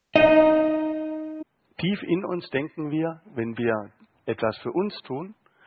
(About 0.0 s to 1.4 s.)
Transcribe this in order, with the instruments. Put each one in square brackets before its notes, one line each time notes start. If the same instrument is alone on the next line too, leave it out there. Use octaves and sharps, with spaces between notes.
[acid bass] D#4 [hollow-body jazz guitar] D#5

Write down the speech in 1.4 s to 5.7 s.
tief in uns denken wir, wenn wir etwas für uns tun,